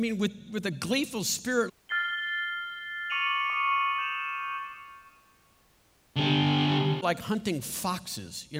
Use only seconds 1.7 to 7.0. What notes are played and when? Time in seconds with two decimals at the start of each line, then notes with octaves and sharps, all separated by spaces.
1.89 F6 A6 C7 G7
3.10 C#6 D6 C#7 D#7 F7 F#7
3.50 C#6 D#6
3.98 G6 E7 F7
6.16 D3 G4